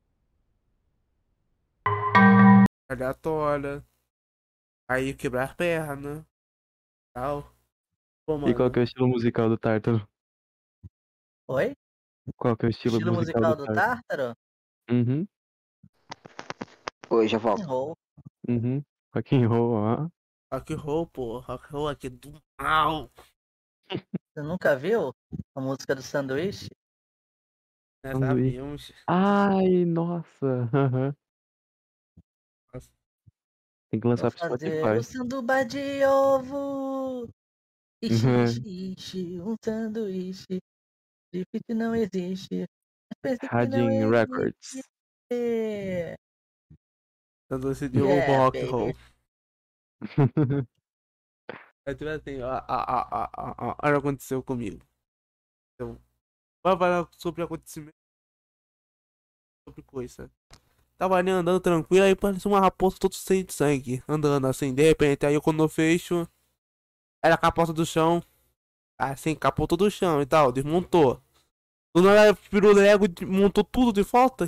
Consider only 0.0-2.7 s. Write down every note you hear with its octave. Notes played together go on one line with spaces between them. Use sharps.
G#2
A#2 G3 B5 G6
G3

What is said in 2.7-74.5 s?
aleatória. Aí quebrar a perna. Tal. Pô, E qual que é o estilo musical do Tártaro? Oi? Qual que é o estilo, Estilo musical do Tártaro? Tártaro? Uhum, Oi, já volto. Roll. uhum. Rock and roll, ó. Rock and roll, pô. Rock and roll aqui do mal. Você nunca viu a música do sanduíche? Né, Sanduíche. sabíamos. Ai, nossa. Nossa. Tem que lançar pro fazer Spotify. o sanduba de ovo. Ixi, Uhum. ixi, ixi, um sanduíche. Difícil não existe. Radin Records. Tanto esse de Yeah, rock and roll. Aí tu vai assim, ó, ó, ó, ó, ó, ó, olha o que aconteceu comigo. Então, vai falar sobre acontecimento. Sobre coisa. Tava ali andando tranquilo, aí parecia uma raposa todo cheio de sangue. Andando assim, de repente, aí quando eu fecho, era a capota do chão. Assim, capotou do chão e tal, desmontou. Do nada virou Lego, montou tudo de volta.